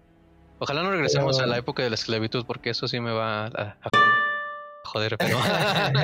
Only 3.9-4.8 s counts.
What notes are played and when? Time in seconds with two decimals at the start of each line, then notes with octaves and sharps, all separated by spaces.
3.93 D5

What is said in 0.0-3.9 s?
Ojalá no regresemos a la época de la esclavitud, porque eso sí me va a,